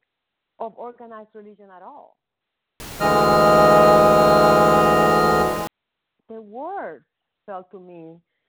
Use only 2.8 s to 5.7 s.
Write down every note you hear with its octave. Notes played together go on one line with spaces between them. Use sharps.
D2 D3 E3 G#3 D#5 F6